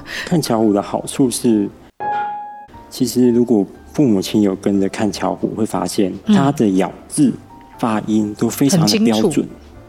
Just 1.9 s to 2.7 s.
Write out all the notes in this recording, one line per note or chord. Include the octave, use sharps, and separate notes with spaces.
G#5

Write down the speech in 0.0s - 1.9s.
看巧虎的好处是，